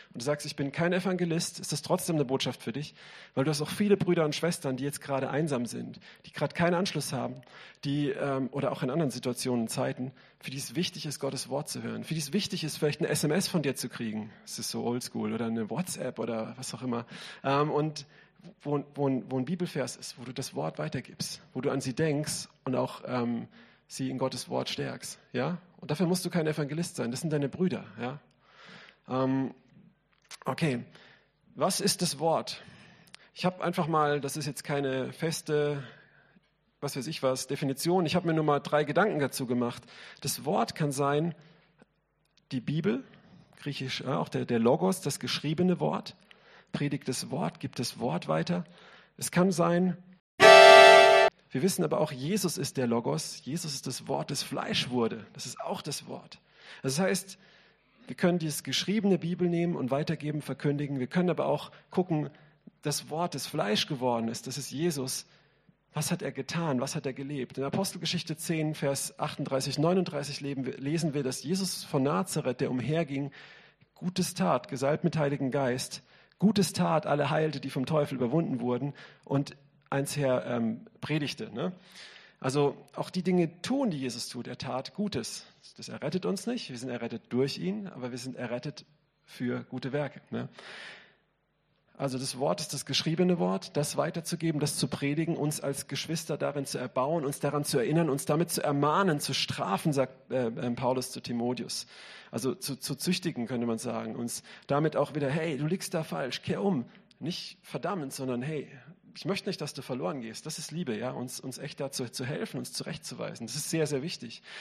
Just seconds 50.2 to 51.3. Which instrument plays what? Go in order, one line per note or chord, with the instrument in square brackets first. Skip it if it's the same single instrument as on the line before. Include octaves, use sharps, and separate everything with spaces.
[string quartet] G4 A4 D5 E5 F5